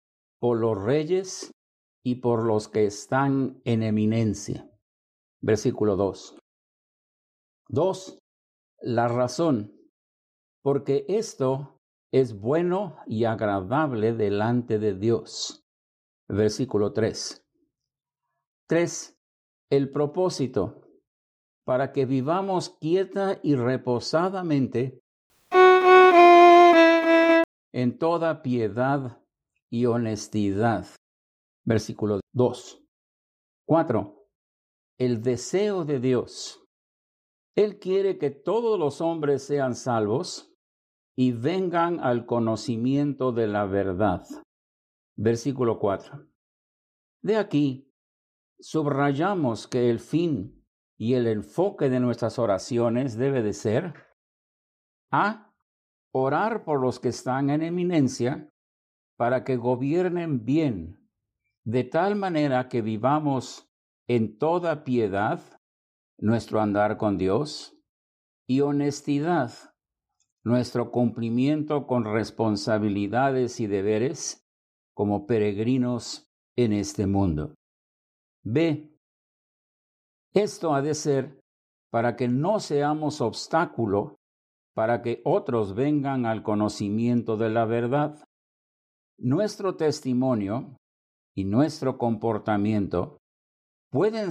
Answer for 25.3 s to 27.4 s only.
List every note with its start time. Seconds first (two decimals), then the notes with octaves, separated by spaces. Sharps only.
25.54 F#4
25.84 F#4
26.14 F4
26.76 E4
27.06 E4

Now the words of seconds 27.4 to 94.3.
en toda piedad y honestidad versículo 2. 4. El deseo de Dios. Él quiere que todos los hombres sean salvos y vengan al conocimiento de la verdad. Versículo 4. De aquí, subrayamos que el fin y el enfoque de nuestras oraciones debe de ser a. Orar por los que están en eminencia para que gobiernen bien de tal manera que vivamos en toda piedad nuestro andar con Dios y honestidad nuestro cumplimiento con responsabilidades y deberes como peregrinos en este mundo. B. Esto ha de ser para que no seamos obstáculo para que otros vengan al conocimiento de la verdad. Nuestro testimonio y nuestro comportamiento pueden